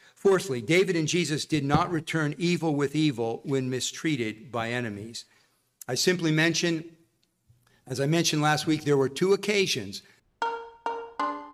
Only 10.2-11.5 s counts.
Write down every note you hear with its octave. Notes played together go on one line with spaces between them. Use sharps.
A#4
A#4
D4 G#4 C6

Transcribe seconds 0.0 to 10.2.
Fourthly, David and Jesus did not return evil with evil when mistreated by enemies. I simply mention as I mentioned last week, there were two occasions